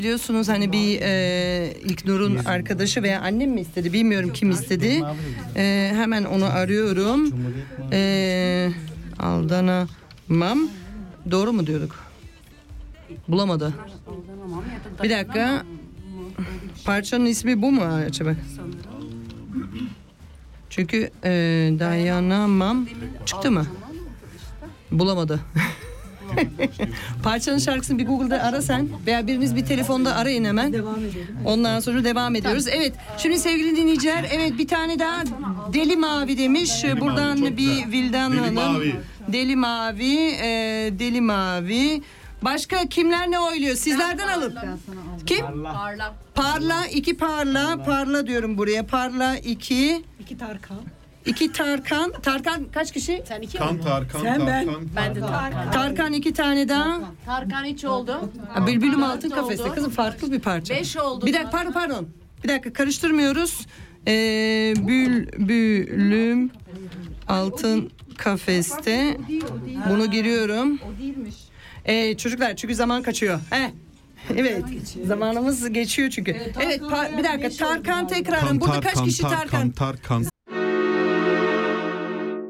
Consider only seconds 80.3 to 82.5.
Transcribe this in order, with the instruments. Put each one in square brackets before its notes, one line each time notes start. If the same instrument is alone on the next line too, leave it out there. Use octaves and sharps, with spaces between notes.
[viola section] F3 A3 D#4 F#4